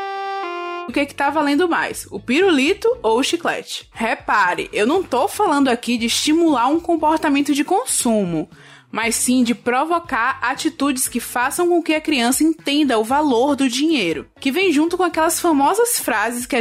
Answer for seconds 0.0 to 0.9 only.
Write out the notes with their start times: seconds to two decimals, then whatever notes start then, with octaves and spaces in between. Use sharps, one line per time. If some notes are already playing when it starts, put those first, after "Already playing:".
Already playing: G4
0.43 F4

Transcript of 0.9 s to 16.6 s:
o que é que tá valendo mais, o pirulito ou o chiclete. Repare, eu não tô falando aqui de estimular um comportamento de consumo, mas sim de provocar atitudes que façam com que a criança entenda o valor do dinheiro, que vem junto com aquelas famosas frases que a